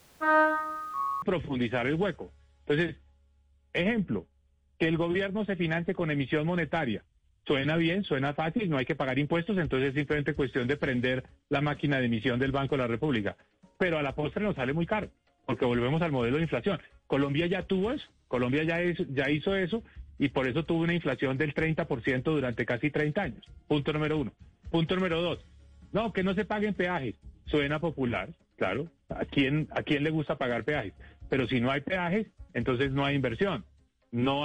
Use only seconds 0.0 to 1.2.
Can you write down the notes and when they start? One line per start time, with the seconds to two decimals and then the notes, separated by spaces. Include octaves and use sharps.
0.22 D#4 D#6
0.94 C#6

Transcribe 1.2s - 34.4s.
profundizar el hueco. Entonces, ejemplo, que el gobierno se financie con emisión monetaria. Suena bien, suena fácil, no hay que pagar impuestos, entonces es simplemente cuestión de prender la máquina de emisión del Banco de la República. Pero a la postre nos sale muy caro, porque volvemos al modelo de inflación. Colombia ya tuvo eso, Colombia ya, ya hizo eso y por eso tuvo una inflación del 30% durante casi 30 años. Punto número uno. Punto número dos. No, que no se paguen peajes. Suena popular, claro. ¿A quién, ¿A quién le gusta pagar peajes? Pero si no hay peajes, entonces no hay inversión, no